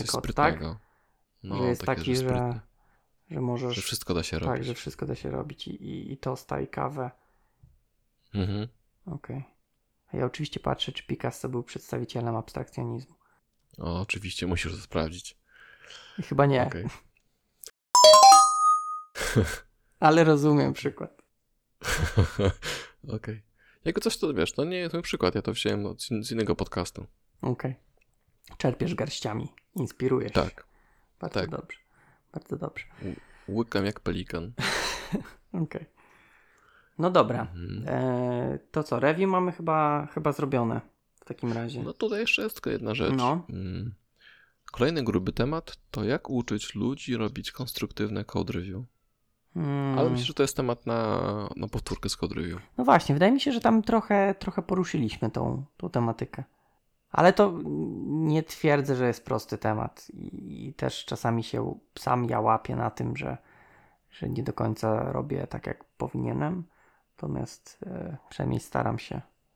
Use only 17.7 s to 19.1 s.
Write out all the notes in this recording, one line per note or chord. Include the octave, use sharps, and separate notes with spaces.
B5
D#5
C6
G5
D#6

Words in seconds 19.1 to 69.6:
ale rozumiem przykład. Okej. Jako coś to wiesz, to nie jest mój przykład, ja to wziąłem od, z in- z innego podcastu. Okej. Czerpiesz garściami, inspirujesz. Tak. Bardzo tak. dobrze. Bardzo dobrze. Łykam jak pelikan. Okej. No dobra. Mhm. E, to co, review mamy chyba, chyba zrobione w takim razie. No tutaj jeszcze jest tylko jedna rzecz. No. Mm. Kolejny gruby temat to jak uczyć ludzi robić konstruktywne code review. Mm, Ale myślę, że to jest temat na, na powtórkę z code review. No właśnie, wydaje mi się, że tam trochę, trochę poruszyliśmy tą, tą tematykę. Ale to nie twierdzę, że jest prosty temat i, też czasami się sam ja łapię na tym, że, że nie do końca robię tak, jak powinienem. Natomiast e, przynajmniej staram się